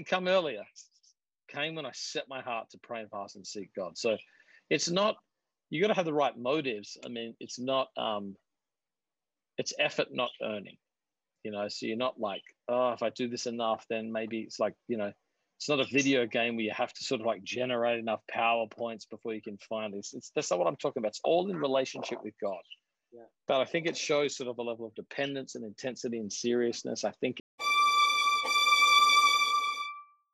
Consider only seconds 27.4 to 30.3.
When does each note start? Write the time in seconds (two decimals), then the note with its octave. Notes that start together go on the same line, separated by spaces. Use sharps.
27.62 D6
28.46 D6